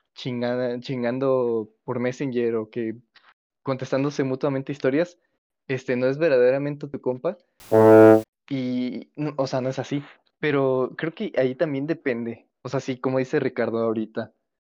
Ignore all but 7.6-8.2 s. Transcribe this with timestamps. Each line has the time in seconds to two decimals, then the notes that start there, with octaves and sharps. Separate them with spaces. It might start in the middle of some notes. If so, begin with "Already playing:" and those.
7.73 A2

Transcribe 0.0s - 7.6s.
chingada- chingando por Messenger o que contestándose mutuamente historias, este, no es verdaderamente tu compa